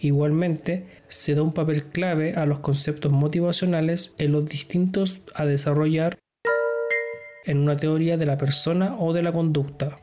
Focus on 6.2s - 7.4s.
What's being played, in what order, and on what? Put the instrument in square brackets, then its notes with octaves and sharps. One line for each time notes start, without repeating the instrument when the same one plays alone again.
[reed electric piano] A#4 B5 [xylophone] D5 F6 A#6
[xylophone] A#6 C7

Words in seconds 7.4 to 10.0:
en una teoría de la persona o de la conducta.